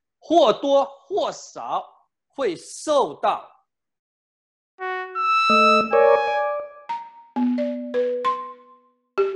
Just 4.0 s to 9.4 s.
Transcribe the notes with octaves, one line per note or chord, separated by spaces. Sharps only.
F#4
E6
A3 D#5
A#4 C#5 D5 G#5
D5
A#5
B3
D5
B4
C6
G4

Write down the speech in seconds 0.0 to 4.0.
或多或少会受到